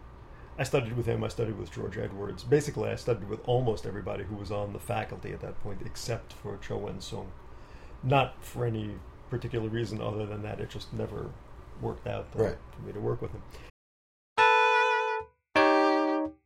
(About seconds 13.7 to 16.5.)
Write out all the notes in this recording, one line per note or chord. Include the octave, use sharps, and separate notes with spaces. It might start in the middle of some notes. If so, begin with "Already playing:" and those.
A4 B4 A5
D#4 G4 C#5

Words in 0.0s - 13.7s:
I studied with him. I studied with George Edwards. Basically, I studied with almost everybody who was on the faculty at that point, except for Chou Wen-chung. Not for any particular reason other than that it just never worked out to- Right. for me to work with him.